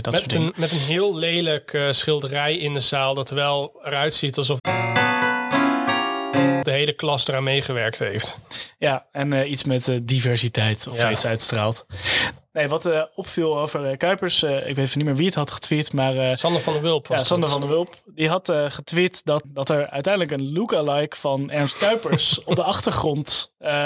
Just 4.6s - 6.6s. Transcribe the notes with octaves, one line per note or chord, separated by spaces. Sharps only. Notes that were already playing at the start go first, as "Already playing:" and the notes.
A#2 F#3 F5
B3 B4 C#5 A5
B4
B3 C#4 E4 F4
G4 C#5 A#5
C#3 F3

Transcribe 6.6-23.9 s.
de hele klas eraan meegewerkt heeft. Ja, en iets met diversiteit of Ja. iets uitstraalt. Nee, wat eh, opviel over eh, Kuipers, eh, ik weet even niet meer wie het had getweet, maar Sander van der Wulp was ja, Sander van der Wulp, die had getweet dat, dat er uiteindelijk een lookalike van Ernst Kuipers op de achtergrond